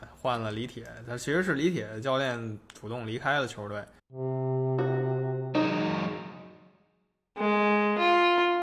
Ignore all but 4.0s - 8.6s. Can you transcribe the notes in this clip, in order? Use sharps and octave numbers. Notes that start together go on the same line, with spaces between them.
C3
F#4
F#3 G#3 D#4
G#3
F4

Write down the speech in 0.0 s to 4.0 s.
换了李铁，他其实是李铁教练主动离开了球队，